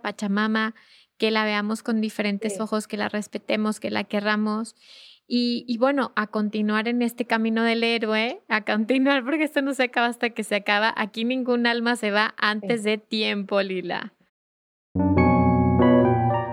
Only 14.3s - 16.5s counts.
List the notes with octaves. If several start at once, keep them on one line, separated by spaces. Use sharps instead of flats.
F#2 D4
F2 B2 F#3 G#5 C#6 C#7
B2 B3 F4 C#5 B5
A#2 G5
D5 A#5